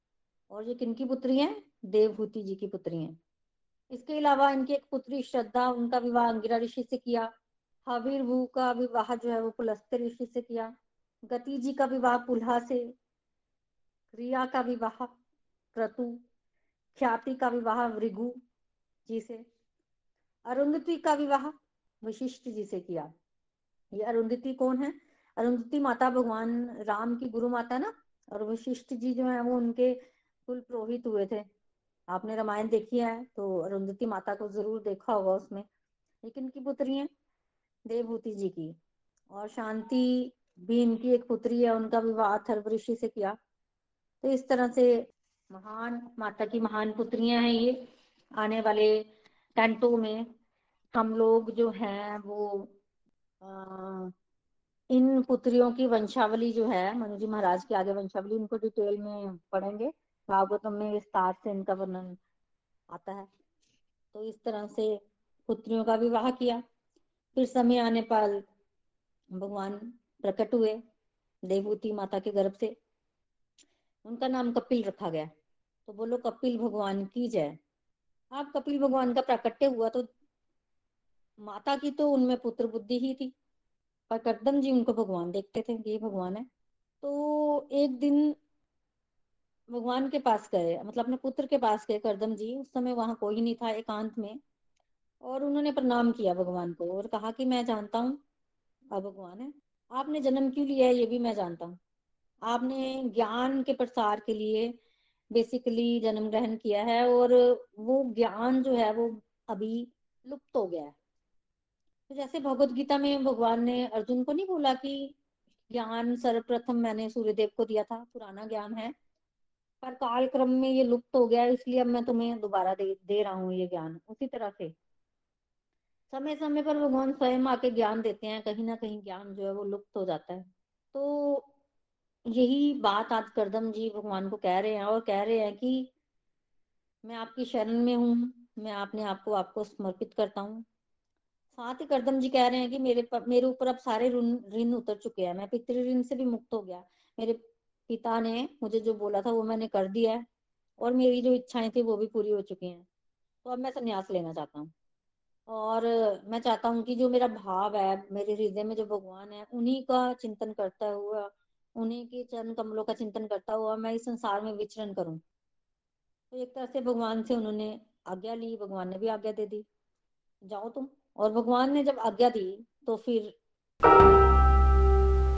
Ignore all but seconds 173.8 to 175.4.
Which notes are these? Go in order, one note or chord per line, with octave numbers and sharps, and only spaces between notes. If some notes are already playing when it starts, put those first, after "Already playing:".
G4 A#4 E6
C2 G4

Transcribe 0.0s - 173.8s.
और ये किनकी पुत्री है? देवभूति जी की पुत्री है। इसके अलावा इनकी एक पुत्री श्रद्धा, उनका विवाह अंगिरा ऋषि से किया। हवीर भू का विवाह जो है वो पुलस्त्य ऋषि से किया। गति जी का विवाह पुल्हा से, क्रिया का विवाह। क्रतु ख्याति का विवाह भृगु जी से, अरुंधति का विवाह वशिष्ठ जी से किया। ये अरुंधति कौन है? अरुंधति माता भगवान राम की गुरु माता ना? और वशिष्ठ जी जो है वो उनके कुल पुरोहित हुए थे। आपने रामायण देखी है तो अरुंधति माता को ज़रूर देखा होगा उसमें। लेकिन की पुत्री है? देवभूति जी की। और शांति भी इनकी एक पुत्री है, उनका विवाह अथर्व ऋषि से किया। तो इस तरह से महान माता की महान पुत्रियाँ हैं ये। आने वाले टेंटो में हम लोग जो हैं वो आ, इन पुत्रियों की वंशावली जो है मनु जी महाराज की आगे वंशावली उनको डिटेल में पढ़ेंगे। भागवतम में विस्तार से इनका वर्णन आता है। तो इस तरह से पुत्रियों का विवाह किया। फिर समय आने पर भगवान प्रकट हुए देवभूति माता के गर्भ से। उनका नाम कपिल रखा गया। तो बोलो, कपिल भगवान की जय। आप कपिल भगवान का प्राकट्य हुआ तो माता की तो उनमें पुत्र बुद्धि ही थी, पर करदम जी उनको भगवान देखते थे, ये भगवान है। तो एक दिन भगवान के पास गए मतलब अपने पुत्र के पास गए करदम जी। उस समय वहाँ कोई नहीं था एकांत में, और उन्होंने प्रणाम किया भगवान को और कहा कि मैं जानता हूँ अब भगवान है। आपने जन्म क्यों लिया है, ये भी मैं जानता हूँ। आपने ज्ञान के प्रसार के लिए बेसिकली जन्म ग्रहण किया है और वो ज्ञान जो है वो अभी लुप्त हो गया है। तो जैसे भगवत गीता में भगवान ने अर्जुन को नहीं बोला कि ज्ञान सर्वप्रथम मैंने सूर्यदेव को दिया था, पुराना ज्ञान है, पर काल क्रम में ये लुप्त हो गया इसलिए अब मैं तुम्हें दोबारा दे दे रहा हूँ ये ज्ञान। उसी तरह से समय समय पर भगवान स्वयं आके ज्ञान देते हैं, कहीं ना कहीं ज्ञान जो है वो लुप्त हो जाता है। तो यही बात आज करदम जी भगवान को कह रहे हैं और कह रहे हैं कि मैं आपकी शरण में हूँ मैं आपने आपको आपको समर्पित करता हूँ। साथ ही करदम जी कह रहे हैं कि मेरे पर, मेरे ऊपर अब सारे ऋण उतर चुके हैं। मैं पितृ ऋण से भी मुक्त हो गया। मेरे पिता ने मुझे जो बोला था वो मैंने कर दिया है और मेरी जो इच्छाएँ थी वो भी पूरी हो चुकी हैं। तो अब मैं संन्यास लेना चाहता हूँ। और मैं चाहता हूँ कि जो मेरा भाव है मेरे हृदय में जो भगवान है उन्हीं का चिंतन करता हुआ उन्हीं के चरण कमलों का चिंतन करता हुआ मैं इस संसार में विचरण करूँ। तो एक तरह से भगवान से उन्होंने आज्ञा ली, भगवान ने भी आज्ञा दे दी। जाओ तुम। और भगवान ने जब आज्ञा दी तो फिर